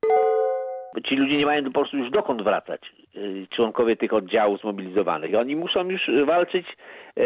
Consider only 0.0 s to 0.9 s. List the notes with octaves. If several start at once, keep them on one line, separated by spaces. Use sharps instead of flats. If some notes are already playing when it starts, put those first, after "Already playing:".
A4
F#5
C5
F#5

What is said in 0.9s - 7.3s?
ci ludzie nie mają po prostu już dokąd wracać, y, członkowie tych oddziałów zmobilizowanych. Oni muszą już walczyć e,